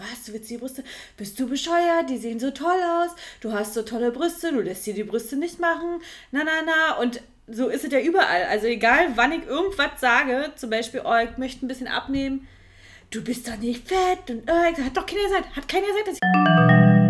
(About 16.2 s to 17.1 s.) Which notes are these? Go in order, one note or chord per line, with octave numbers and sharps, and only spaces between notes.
F#3
D4
E3
B2
G3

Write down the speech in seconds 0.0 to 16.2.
Was, du willst die Brüste? Bist du bescheuert? Die sehen so toll aus, du hast so tolle Brüste, du lässt dir die Brüste nicht machen, na na na und so ist es ja überall. Also egal, wann ich irgendwas sage, zum Beispiel, oh, ich möchte ein bisschen abnehmen, du bist doch nicht fett und oh, hat doch keiner gesagt, hat keiner gesagt, dass